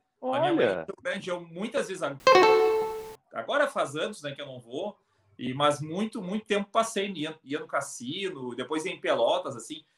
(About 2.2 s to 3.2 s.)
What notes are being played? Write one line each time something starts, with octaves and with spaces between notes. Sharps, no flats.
C5
F#4
A4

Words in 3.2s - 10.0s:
agora faz anos né, que eu não vou, e, mas muito, muito tempo passei, ia, ia no cassino, depois ia em Pelotas, assim.